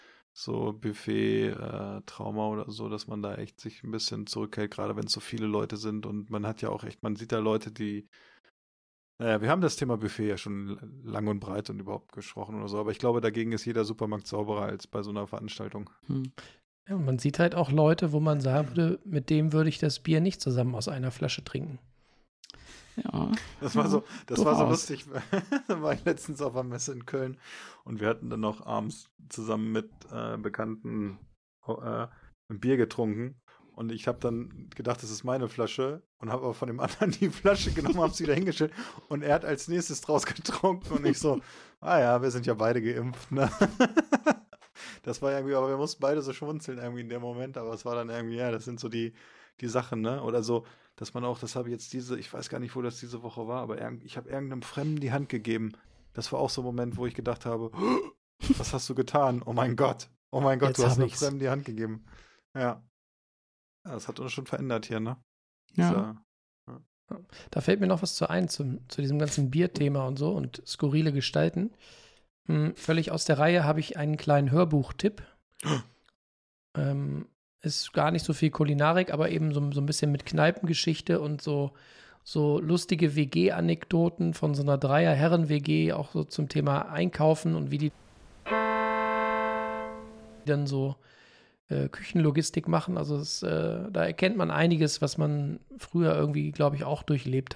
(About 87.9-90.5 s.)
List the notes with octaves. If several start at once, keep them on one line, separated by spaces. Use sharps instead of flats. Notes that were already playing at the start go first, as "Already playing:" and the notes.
A3 C5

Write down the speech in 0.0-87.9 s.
so Buffet-Trauma oder so, dass man da echt sich ein bisschen zurückhält, gerade wenn es so viele Leute sind und man hat ja auch echt, man sieht da Leute, die Naja, wir haben das Thema Buffet ja schon lang und breit und überhaupt gesprochen oder so, aber ich glaube, dagegen ist jeder Supermarkt sauberer als bei so einer Veranstaltung. Hm. Ja, und man sieht halt auch Leute, wo man sagen würde, mit dem würde ich das Bier nicht zusammen aus einer Flasche trinken. Ja. Das war so, das war so lustig. da war ich letztens auf einer Messe in Köln und wir hatten dann noch abends zusammen mit äh, Bekannten äh, ein Bier getrunken. Und ich habe dann gedacht, das ist meine Flasche und habe aber von dem anderen die Flasche genommen, habe sie wieder hingestellt und er hat als nächstes draus getrunken und ich so, ah ja, wir sind ja beide geimpft, ne? Das war irgendwie, aber wir mussten beide so schmunzeln irgendwie in dem Moment, aber es war dann irgendwie, ja, das sind so die, die Sachen, ne? Oder so, dass man auch, das habe ich jetzt diese, ich weiß gar nicht, wo das diese Woche war, aber ich habe irgendeinem Fremden die Hand gegeben. Das war auch so ein Moment, wo ich gedacht habe, was hast du getan? Oh mein Gott. Oh mein Gott, Jetzt du hast einem. Fremden die Hand gegeben. Ja. Ja, das hat uns schon verändert hier, ne? Ja. Da fällt mir noch was zu ein zum, zu diesem ganzen Bierthema und so und skurrile Gestalten. Hm, völlig aus der Reihe habe ich einen kleinen Hörbuchtipp. ähm, ist gar nicht so viel Kulinarik, aber eben so, so ein bisschen mit Kneipengeschichte und so, so lustige WG-Anekdoten von so einer Dreier-Herren-WG, auch so zum Thema Einkaufen und wie die